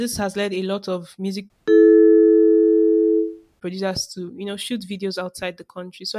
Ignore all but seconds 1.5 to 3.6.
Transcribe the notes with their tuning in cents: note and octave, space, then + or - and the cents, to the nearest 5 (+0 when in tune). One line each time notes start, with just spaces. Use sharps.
E4 +0 A4 -30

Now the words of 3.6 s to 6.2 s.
producers to you know shoot videos outside the country. So